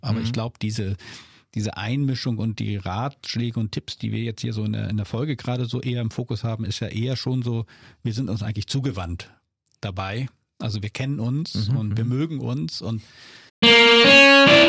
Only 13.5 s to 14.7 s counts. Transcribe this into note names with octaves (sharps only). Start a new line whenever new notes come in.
A#3
C#4
E4 D5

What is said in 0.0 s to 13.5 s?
Aber mhm. ich glaube, diese diese Einmischung und die Ratschläge und Tipps, die wir jetzt hier so in der, in der Folge gerade so eher im Fokus haben, ist ja eher schon so, wir sind uns eigentlich zugewandt dabei. Also wir kennen uns mhm, und wir mhm. mögen uns und